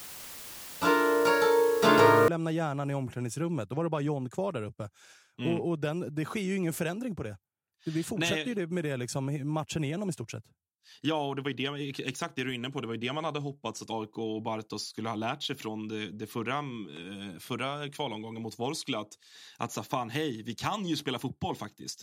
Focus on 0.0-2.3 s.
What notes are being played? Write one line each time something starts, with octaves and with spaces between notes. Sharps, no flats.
D4 E4 F4 A4 A#4
A#4 C#5
A4
C#3 A3 D4 D#4 F4 G#4
A2 A#4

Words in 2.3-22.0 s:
lämna hjärnan i omklädningsrummet. Då var det bara John kvar där uppe. Mm. Och, och den, det sker ju ingen förändring på det. Vi fortsätter Nej. ju med det liksom, matchen igenom i stort sett. Ja, och det var ju det, exakt det du är inne på. Det var ju det man hade hoppats att AIK och Bartos skulle ha lärt sig från det, det förra, eh, förra kvalomgången mot Vorskla. Att, att så, fan, hej, vi kan ju spela fotboll faktiskt.